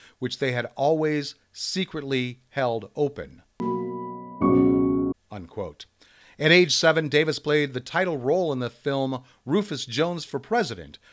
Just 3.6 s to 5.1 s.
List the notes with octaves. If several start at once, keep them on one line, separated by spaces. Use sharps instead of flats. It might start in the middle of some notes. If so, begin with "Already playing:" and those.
Already playing: B2 F#3 A#3 B5
C#2 B2 F#3 C#6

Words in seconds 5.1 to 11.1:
Unquote. At age seven, Davis played the title role in the film Rufus Jones for President,